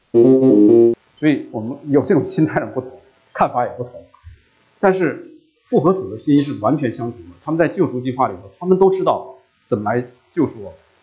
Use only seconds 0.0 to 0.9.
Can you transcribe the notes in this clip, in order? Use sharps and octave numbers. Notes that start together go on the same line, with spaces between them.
A#2
C3
C3
G#2
A#2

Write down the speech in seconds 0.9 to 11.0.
所以我们有这种心态上不同，看法也不同。但是父和子的心是完全相同的，他们在救赎计划里头，他们都知道怎么来救赎我，